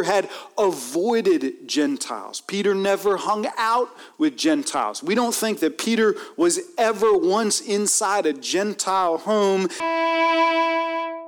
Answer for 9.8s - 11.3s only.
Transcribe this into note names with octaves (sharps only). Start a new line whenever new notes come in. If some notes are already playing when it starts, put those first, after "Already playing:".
Already playing: E4